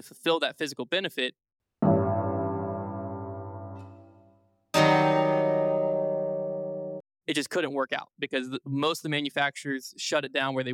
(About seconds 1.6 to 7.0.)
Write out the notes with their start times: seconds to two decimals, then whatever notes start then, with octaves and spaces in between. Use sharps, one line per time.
1.82 A1 G2
4.74 D#3 F#3 G3 D#4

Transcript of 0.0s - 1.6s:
fulfill that physical benefit,